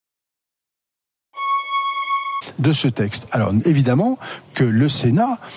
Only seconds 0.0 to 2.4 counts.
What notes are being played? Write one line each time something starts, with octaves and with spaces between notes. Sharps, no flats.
C#6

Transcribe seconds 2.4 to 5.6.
de ce texte. Alors évidemment que le Sénat,